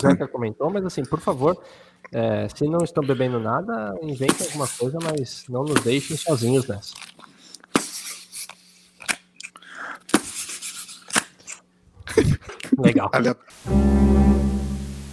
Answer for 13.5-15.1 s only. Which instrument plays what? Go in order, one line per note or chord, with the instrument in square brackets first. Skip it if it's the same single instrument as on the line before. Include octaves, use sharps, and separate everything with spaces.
[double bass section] C#2 G3